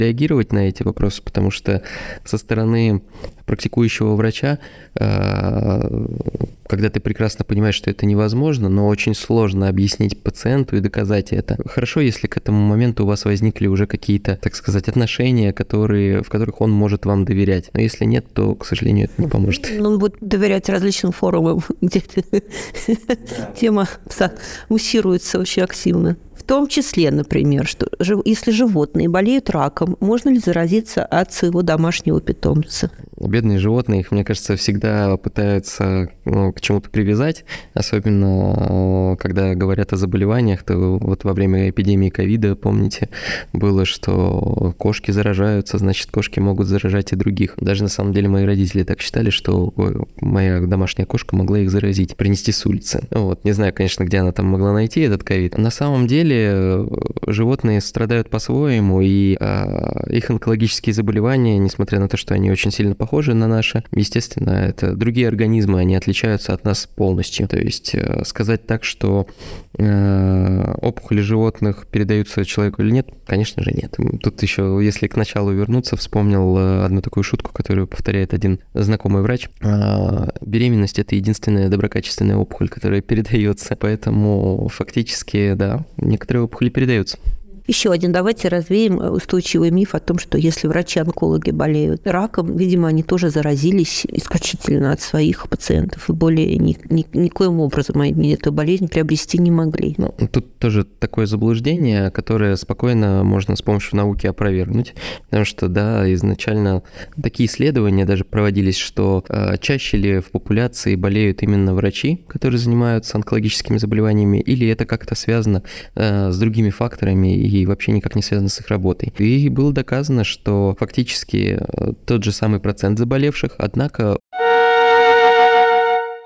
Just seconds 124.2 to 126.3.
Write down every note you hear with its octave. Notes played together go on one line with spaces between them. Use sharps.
A#4 F#5